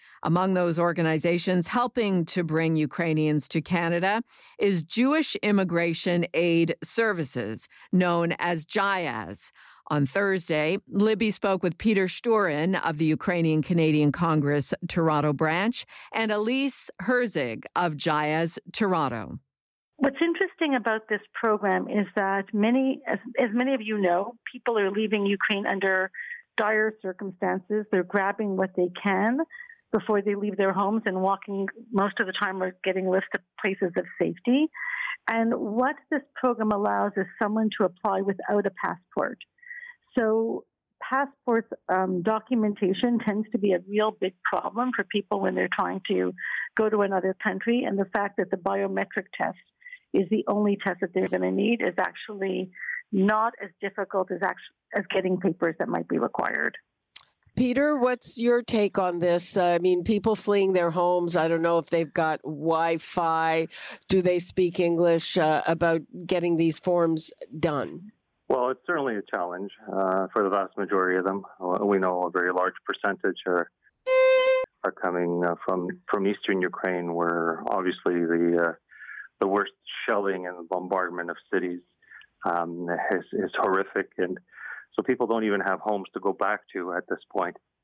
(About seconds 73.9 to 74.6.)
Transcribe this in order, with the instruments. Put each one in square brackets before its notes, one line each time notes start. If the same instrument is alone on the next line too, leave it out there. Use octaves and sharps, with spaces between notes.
[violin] C5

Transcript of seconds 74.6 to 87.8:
are coming uh, from from eastern Ukraine, where obviously the uh, the worst shelling and bombardment of cities um, is, is horrific, and so people don't even have homes to go back to at this point.